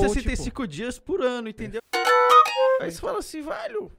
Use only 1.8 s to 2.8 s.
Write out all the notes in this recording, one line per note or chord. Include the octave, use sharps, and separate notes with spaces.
F4 A#4 F#5
B4 F#5 G#5 A5 E6
D#5 C#6 D#6
G#5 A#5
C5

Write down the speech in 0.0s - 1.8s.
365 dias por ano, entendeu?